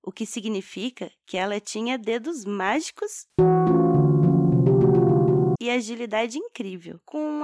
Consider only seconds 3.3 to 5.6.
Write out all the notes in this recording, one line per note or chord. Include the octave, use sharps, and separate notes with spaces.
E3 F#4
A3 C#4 F4
D3
F3 A#3 C#4
C3
G4
E3 A3 F#4
F4
D3 E4
F#4
F#3 B3